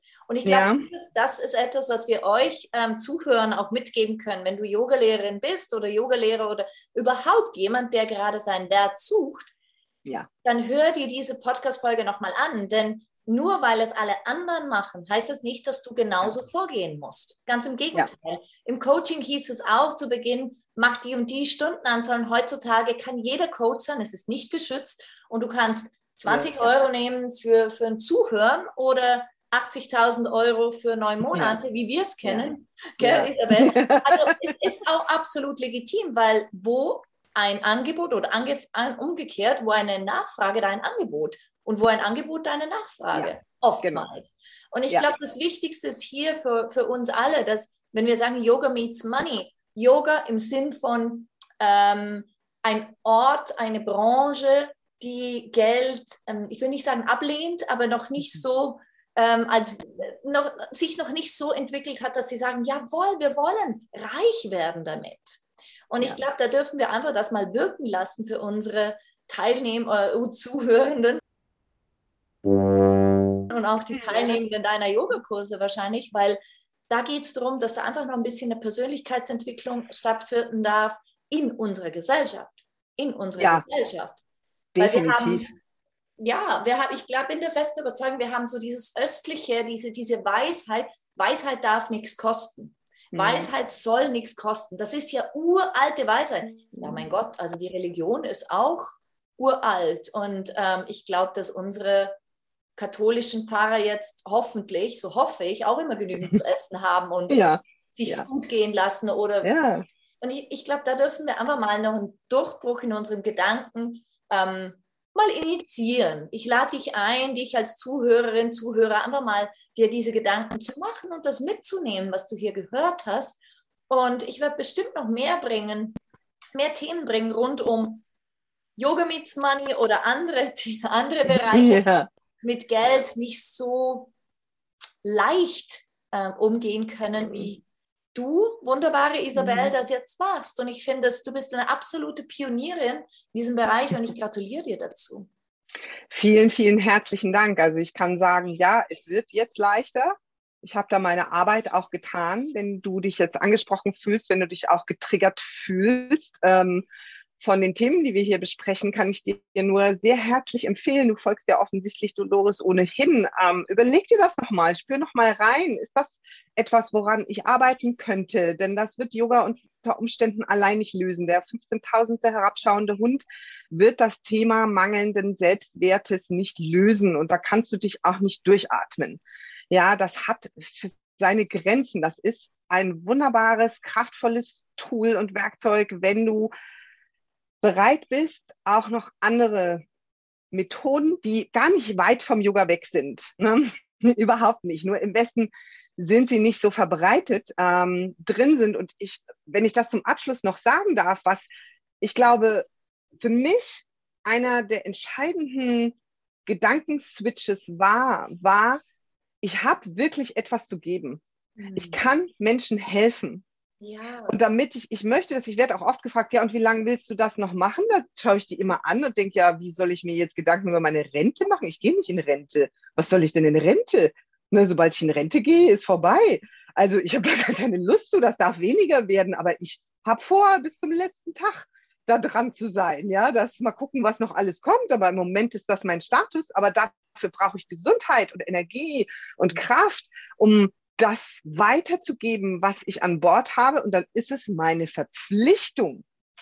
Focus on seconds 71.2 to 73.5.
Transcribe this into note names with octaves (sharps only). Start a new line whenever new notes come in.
G2